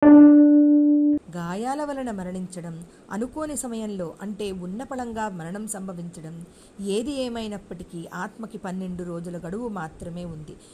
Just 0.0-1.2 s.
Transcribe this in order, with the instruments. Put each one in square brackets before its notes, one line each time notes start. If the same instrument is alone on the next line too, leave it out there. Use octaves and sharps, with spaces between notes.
[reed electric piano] D4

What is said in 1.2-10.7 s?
గాయాల వలన మరణించడం అనుకోని సమయంలో అంటే ఉన్నపళంగా మరణం సంభవించడం ఏది ఏమైనప్పటికీ ఆత్మకి పన్నెండు రోజుల గడువు మాత్రమే ఉంది.